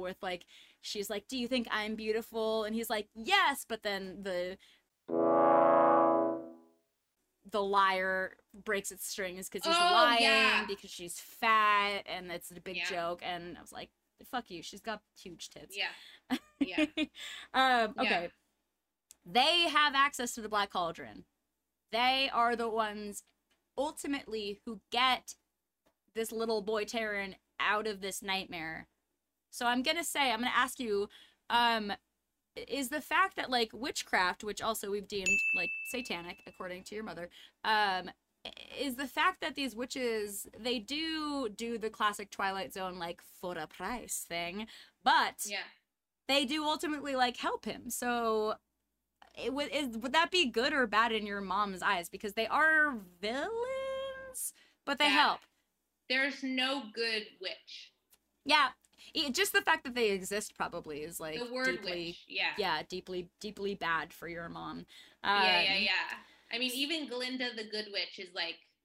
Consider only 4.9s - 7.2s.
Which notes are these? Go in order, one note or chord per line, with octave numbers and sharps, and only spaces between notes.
E2 C#3 E3